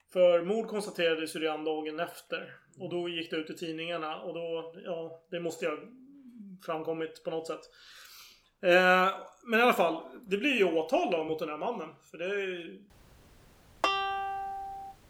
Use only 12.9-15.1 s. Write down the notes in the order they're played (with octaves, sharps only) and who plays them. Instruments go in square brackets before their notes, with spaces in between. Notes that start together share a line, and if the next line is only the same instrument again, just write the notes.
[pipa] G4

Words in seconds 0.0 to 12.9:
För mord konstaterades ju redan dagen efter. Och då gick det ut i tidningarna och då, ja, det måste ju ha framkommit på något sätt. Eh, men i alla fall, det blir ju åtal då mot den här mannen. För det